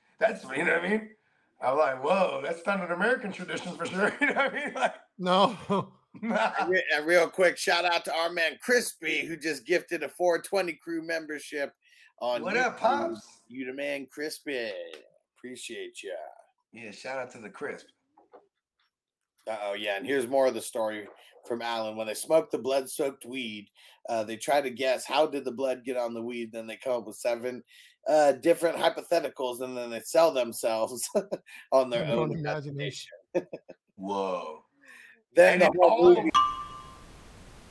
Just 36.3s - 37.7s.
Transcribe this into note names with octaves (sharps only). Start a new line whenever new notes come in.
C6 D6